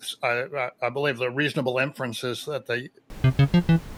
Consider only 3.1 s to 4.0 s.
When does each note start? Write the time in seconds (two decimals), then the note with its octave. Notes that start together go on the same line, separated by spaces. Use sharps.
3.24 C3
3.39 C#3
3.54 F3
3.69 E3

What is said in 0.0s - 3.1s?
I, I, believe the reasonable inference is that the